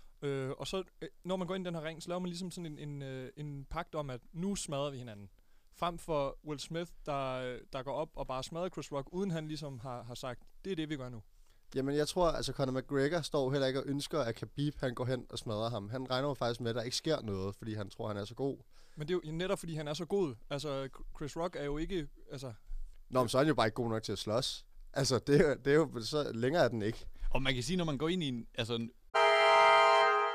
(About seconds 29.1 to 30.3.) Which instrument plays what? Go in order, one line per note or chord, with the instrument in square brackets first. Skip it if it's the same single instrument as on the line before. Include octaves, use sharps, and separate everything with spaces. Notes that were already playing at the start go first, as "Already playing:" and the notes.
[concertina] G#4 A#4 E5 G5 C6 F6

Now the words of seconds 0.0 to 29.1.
øh, og så øh, når man går ind i den her ring, så laver man ligesom sådan en, en, øh, en pagt om, at nu smadrer vi hinanden. Frem for Will Smith, der, øh, der går op og bare smadrer Chris Rock, uden han ligesom har, har sagt, det er det, vi gør nu. Jamen, jeg tror, altså Conor McGregor står heller ikke og ønsker, at Khabib han går hen og smadrer ham. Han regner jo faktisk med, at der ikke sker noget, fordi han tror, han er så god. Men det er jo netop, fordi han er så god. Altså, Chris Rock er jo ikke... Altså, Nå, men så er han jo bare ikke god nok til at slås. Altså, det, er jo- det er jo så længere er den ikke. Og man kan sige, når man går ind i en, altså en